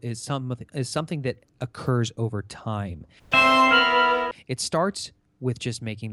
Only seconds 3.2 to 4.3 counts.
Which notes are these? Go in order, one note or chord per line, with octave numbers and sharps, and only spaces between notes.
C4 C5 E5 C6 C7
B3 E4 A#4 B5 F6